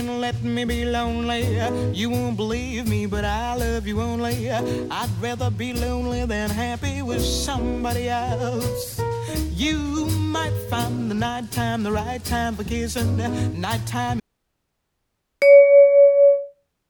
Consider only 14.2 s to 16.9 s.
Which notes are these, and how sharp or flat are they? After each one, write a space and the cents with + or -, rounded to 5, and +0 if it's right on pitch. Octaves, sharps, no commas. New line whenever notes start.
C#5 +30